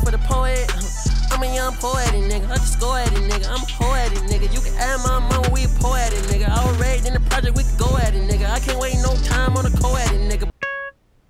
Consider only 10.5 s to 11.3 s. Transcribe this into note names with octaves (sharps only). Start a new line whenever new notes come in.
C#5